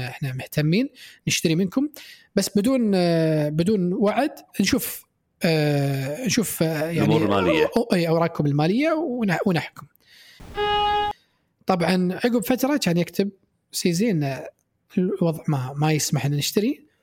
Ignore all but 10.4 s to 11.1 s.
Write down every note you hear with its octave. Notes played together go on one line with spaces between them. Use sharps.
G#4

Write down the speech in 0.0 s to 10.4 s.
إحنا مهتمين نشتري منكم بس بدون بدون وعد نشوف آه، نشوف آه، يعني الأمور المالية. أو- أي أوراقكم المالية ون- ونحكم.